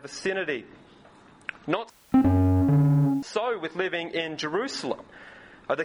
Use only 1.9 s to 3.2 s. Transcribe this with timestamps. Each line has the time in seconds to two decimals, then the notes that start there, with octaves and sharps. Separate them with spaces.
2.14 C4
2.24 F#2 C#4
2.68 D3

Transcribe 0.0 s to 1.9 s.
vicinity. Not